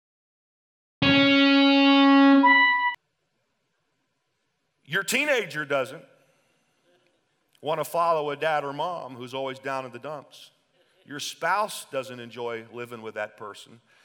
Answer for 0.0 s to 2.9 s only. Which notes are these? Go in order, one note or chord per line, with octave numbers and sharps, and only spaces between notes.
C#4
B5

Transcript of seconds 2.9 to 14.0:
Your teenager doesn't want to follow a dad or mom who's always down in the dumps. Your spouse doesn't enjoy living with that person.